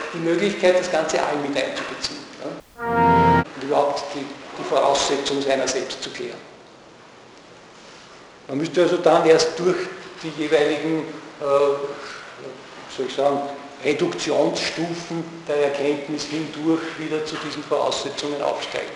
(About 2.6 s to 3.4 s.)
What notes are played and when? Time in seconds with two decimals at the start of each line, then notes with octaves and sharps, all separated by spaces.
2.79 F2 C3 E3 A#3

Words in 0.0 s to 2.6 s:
die Möglichkeit, das ganze All mit einzubeziehen ja?